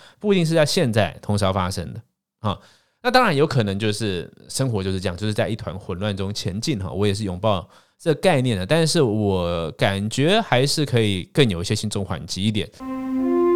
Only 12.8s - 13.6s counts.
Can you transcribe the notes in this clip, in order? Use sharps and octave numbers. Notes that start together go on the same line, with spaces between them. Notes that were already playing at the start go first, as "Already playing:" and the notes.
Already playing: C4
F4